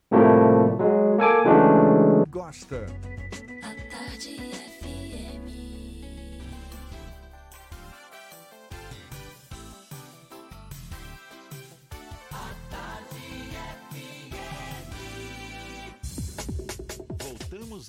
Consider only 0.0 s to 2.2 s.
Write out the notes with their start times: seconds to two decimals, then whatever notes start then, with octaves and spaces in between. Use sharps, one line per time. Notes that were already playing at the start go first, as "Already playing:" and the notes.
0.11 A2 C3 F3 G3 A3 A#3
0.79 F#3 G#3
1.18 A#3 A4 G#5 D6
1.45 C#3 E3 F#3 G#3 A3 D4